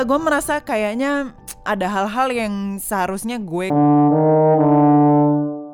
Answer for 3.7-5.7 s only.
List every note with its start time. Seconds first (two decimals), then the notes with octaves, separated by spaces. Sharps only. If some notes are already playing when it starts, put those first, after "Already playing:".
Already playing: D3
4.11 D#3
4.57 D3